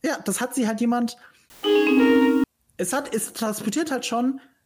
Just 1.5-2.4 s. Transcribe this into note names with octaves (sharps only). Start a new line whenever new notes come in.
D#4 G#4
C#4
C4
A#4